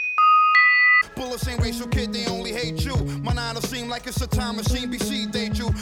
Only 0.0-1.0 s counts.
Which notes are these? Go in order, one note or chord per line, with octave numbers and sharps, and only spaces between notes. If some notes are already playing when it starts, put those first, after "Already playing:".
Already playing: D#7
D#6
B6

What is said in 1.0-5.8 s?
Bullets ain't racial kid, they only hate you. My nine will seem like it's a time machine, BC date you.